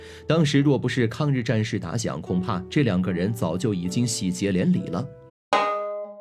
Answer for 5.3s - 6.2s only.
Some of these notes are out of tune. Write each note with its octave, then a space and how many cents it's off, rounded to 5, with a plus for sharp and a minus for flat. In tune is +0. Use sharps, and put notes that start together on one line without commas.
G#3 -15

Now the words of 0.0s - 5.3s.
当时若不是抗日战事打响，恐怕这两个人早就已经喜结连理了。